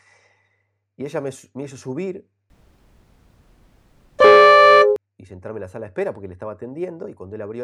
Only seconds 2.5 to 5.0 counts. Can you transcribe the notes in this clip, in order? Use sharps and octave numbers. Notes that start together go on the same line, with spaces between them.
G#4 C5 D5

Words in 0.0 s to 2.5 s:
y ella me, hizo subir